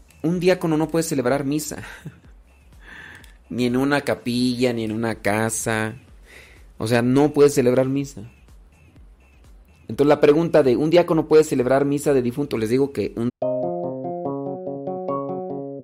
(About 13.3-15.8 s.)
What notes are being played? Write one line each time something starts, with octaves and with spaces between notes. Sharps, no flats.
C3 D#5
F3
C3
F3
C#3
F#3
C#3
F#3
C#3 C#5
F#3
C#3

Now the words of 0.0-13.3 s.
un diácono no puede celebrar misa. ni en una capilla, ni en una casa. O sea, no puede celebrar misa. Entonces la pregunta de un diácono puede celebrar misa de difunto, les digo que un